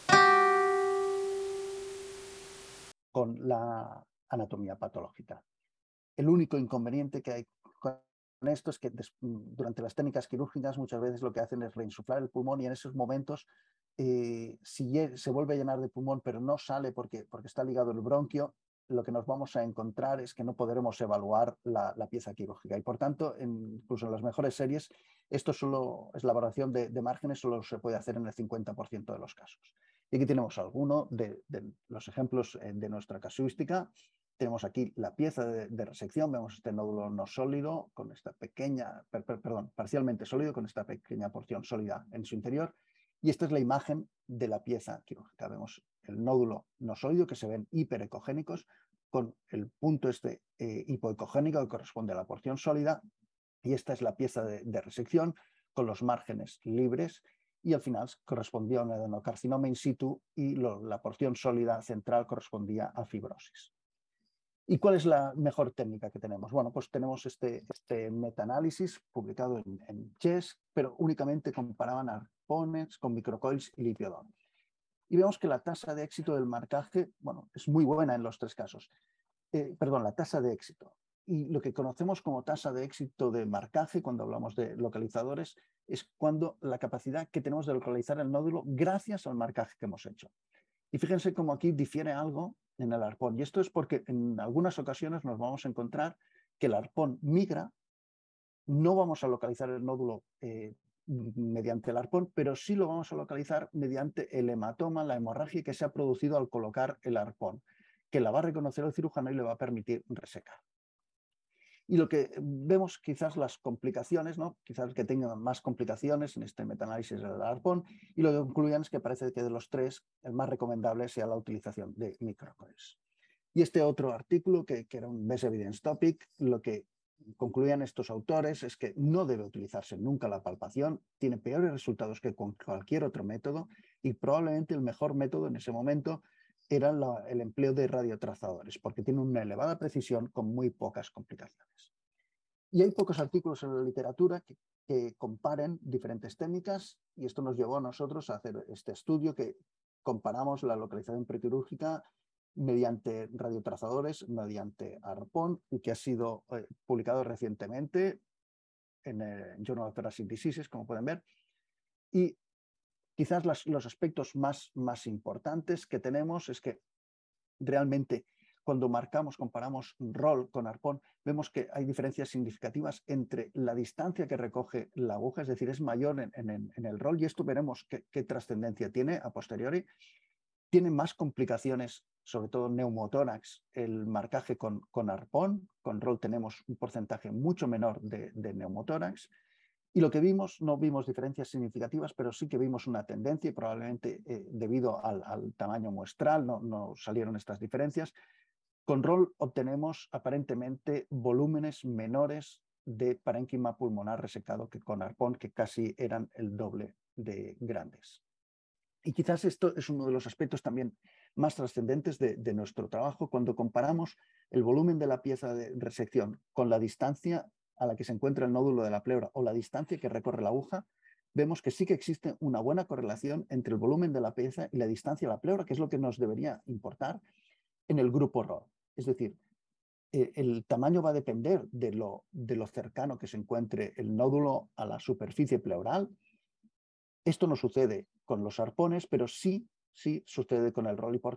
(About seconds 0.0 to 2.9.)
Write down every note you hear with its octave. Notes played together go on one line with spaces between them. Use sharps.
F#4 G4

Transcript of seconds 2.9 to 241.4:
con la anatomía patológica. El único inconveniente que hay esto es que durante las técnicas quirúrgicas muchas veces lo que hacen es reinsuflar el pulmón y en esos momentos eh, si se vuelve a llenar de pulmón pero no sale porque, porque está ligado el bronquio, lo que nos vamos a encontrar es que no podremos evaluar la, pieza quirúrgica y por tanto, incluso en las mejores series, esto solo es la valoración de, márgenes, solo se puede hacer en el 50% de los casos. Y aquí tenemos algunos de, de, los ejemplos eh, de nuestra casuística. Tenemos aquí la pieza de, resección, vemos este nódulo no sólido con esta pequeña, perdón, parcialmente sólido con esta pequeña porción sólida en su interior. Y esta es la imagen de la pieza quirúrgica. Vemos el nódulo no sólido que se ven hiperecogénicos con el punto este eh, hipoecogénico que corresponde a la porción sólida. Y esta es la pieza de, resección con los márgenes libres y al final correspondía a un adenocarcinoma in situ y la porción sólida central correspondía a fibrosis. ¿Y cuál es la mejor técnica que tenemos? Bueno, pues tenemos este, este metaanálisis publicado en, CHES, pero únicamente comparaban arpones con microcoils y lipiodón. Y vemos que la tasa de éxito del marcaje, bueno, es muy buena en los tres casos. Eh, perdón, la tasa de éxito. Y lo que conocemos como tasa de éxito de marcaje cuando hablamos de localizadores es cuando la capacidad que tenemos de localizar el nódulo gracias al marcaje que hemos hecho. Y fíjense cómo aquí difiere algo en el arpón. Y esto es porque en algunas ocasiones nos vamos a encontrar que el arpón migra, no vamos a localizar el nódulo eh, mediante el arpón, pero sí lo vamos a localizar mediante el hematoma, la hemorragia que se ha producido al colocar el arpón, que la va a reconocer el cirujano y le va a permitir resecar. Y lo que vemos quizás las complicaciones, ¿no? quizás que tengan más complicaciones en este metaanálisis del ARPON, y lo que concluyen es que parece que de los tres el más recomendable sea la utilización de microcoils. Y este otro artículo, que, que era un Best Evidence Topic, lo que concluían estos autores es que no debe utilizarse nunca la palpación, tiene peores resultados que con cualquier otro método y probablemente el mejor método en ese momento era el empleo de radiotrazadores, porque tiene una elevada precisión con muy pocas complicaciones. Y hay pocos artículos en la literatura que, que comparen diferentes técnicas y esto nos llevó a nosotros a hacer este estudio que comparamos la localización prequirúrgica mediante radiotrazadores, mediante ARPON, y que ha sido eh, publicado recientemente en el Journal of Thoracic Diseases, como pueden ver. Y quizás los aspectos más, más importantes que tenemos es que realmente cuando marcamos, comparamos rol con arpón, vemos que hay diferencias significativas entre la distancia que recoge la aguja, es decir, es mayor en, el rol, y esto veremos qué, trascendencia tiene a posteriori. Tiene más complicaciones sobre todo neumotórax, el marcaje con, con arpón, con rol tenemos un porcentaje mucho menor de, neumotórax, y lo que vimos, no vimos diferencias significativas, pero sí que vimos una tendencia y probablemente eh, debido al, tamaño muestral no, no, salieron estas diferencias. Con rol obtenemos aparentemente volúmenes menores de parénquima pulmonar resecado que con arpón, que casi eran el doble de grandes. Y quizás esto es uno de los aspectos también más trascendentes de, nuestro trabajo cuando comparamos el volumen de la pieza de resección con la distancia a la que se encuentra el nódulo de la pleura o la distancia que recorre la aguja, vemos que sí que existe una buena correlación entre el volumen de la pieza y la distancia de la pleura, que es lo que nos debería importar en el grupo ROR. Es decir, eh, el tamaño va a depender de lo, de lo cercano que se encuentre el nódulo a la superficie pleural. Esto no sucede con los arpones, pero sí, sí sucede con el rol y por